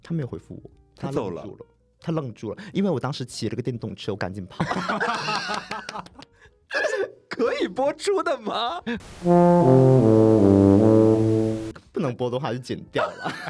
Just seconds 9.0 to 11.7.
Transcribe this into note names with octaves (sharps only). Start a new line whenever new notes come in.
F3
C3
A2
G2
A2
A2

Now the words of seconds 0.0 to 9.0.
他没有回复我，他走了愣住了。他愣住了，因为我当时骑了个电动车，我赶紧跑，可以播出的吗？